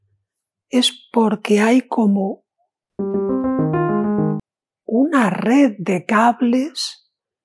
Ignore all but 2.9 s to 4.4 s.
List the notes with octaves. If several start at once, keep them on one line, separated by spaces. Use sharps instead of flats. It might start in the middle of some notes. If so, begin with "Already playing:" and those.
G3
G3
C4
C4
D#3
F4
G#3
G#3
D#3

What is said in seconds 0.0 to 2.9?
es porque hay como